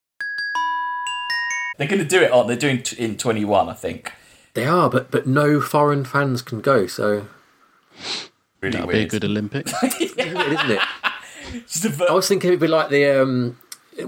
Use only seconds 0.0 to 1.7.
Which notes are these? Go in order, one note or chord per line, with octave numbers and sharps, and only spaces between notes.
G#6
G#6
B5
F7
A#6
C#7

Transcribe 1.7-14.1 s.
they're going to do it. On they're doing t- in twenty one, I think. They are, but but no foreign fans can go, so Really That'd be a good Olympics. isn't it? Just a ver- I was thinking it'd be like the um, what